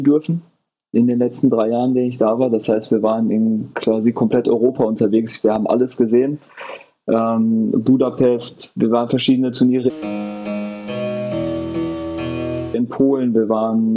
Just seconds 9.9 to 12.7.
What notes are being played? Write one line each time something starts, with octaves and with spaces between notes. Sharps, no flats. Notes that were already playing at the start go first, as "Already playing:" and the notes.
Already playing: D#3
G#2
G#2
B2
E2
E2
B2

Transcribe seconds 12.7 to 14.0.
in Polen, wir waren